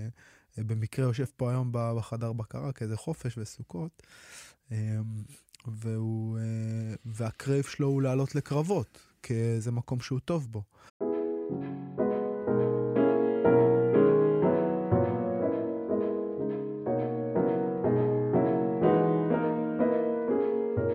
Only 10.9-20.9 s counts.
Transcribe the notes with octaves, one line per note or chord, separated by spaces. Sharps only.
B3 E4 G#4
C#3 F#3 C#4
G#3 B3 F#4 B4 D#5
B2 G#3 D#4 A#4
A#3 C#4 E4 G#4
B2 F#3 C#4 E4 A#4
D#3 G#3 C#4 G#4
F#3 B3 E4 B4
A#2 F#3 B3 F#4 C#5
A#3 C#4 E4 B4 D#5
G#3 B3 E4 A#4 D#5
C#3 G#3 D#4
B2 A#3 D#4 F#4 C#5
C#3 F#3 B3 E4 A#4
B2 G#3 D#4 G#4 D#5
C#3 F#3 A#3 E4
E3 G#3 D#4 F#4 B4
A#3 D#4 A#4
A#3 E4 B4 D#5
A#3 C#4 G#4
A#2 A#3 D#4 A#4 C#5